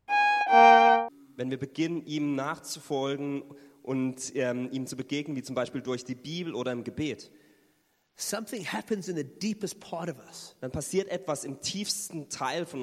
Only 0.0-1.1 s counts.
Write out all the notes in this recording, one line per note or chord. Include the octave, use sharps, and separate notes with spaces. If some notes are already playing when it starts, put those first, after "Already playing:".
G#5
A#3 G5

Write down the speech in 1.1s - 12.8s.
Wenn wir beginnen, ihm nachzufolgen und ähm, ihm zu begegnen, wie zum Beispiel durch die Bibel oder im Gebet, something happens in the deepest part of us dann passiert etwas im tiefsten Teil von